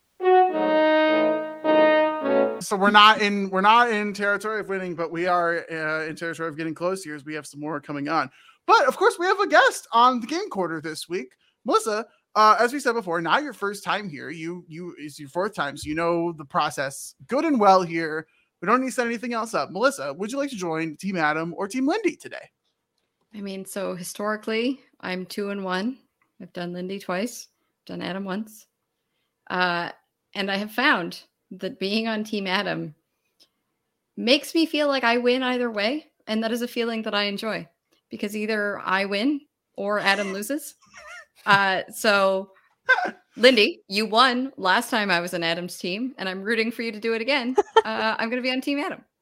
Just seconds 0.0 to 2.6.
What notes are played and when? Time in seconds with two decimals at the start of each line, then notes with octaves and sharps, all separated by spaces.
0.21 F#4
0.49 G#2 F#3 A3 D#4
1.08 A2 E3 A3
1.65 F#2 C#3 E3 A3 D#4
2.22 B2 A3 C#4